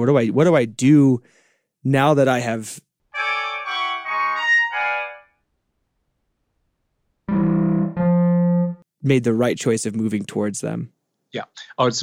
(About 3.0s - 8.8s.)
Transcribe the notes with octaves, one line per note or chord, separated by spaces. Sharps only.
A4 C#5 D5 G5 G#5 D6
E4 G4 F#5 G5 C#6
G#3 D#4 D#5 C#6
A#5
B4 D5 F5 F#5 G#5
E3 G3
F3